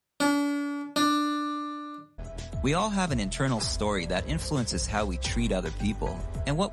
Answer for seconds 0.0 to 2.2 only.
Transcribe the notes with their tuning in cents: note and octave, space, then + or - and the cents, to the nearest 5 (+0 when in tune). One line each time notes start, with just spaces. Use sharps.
D4 -40
D4 +10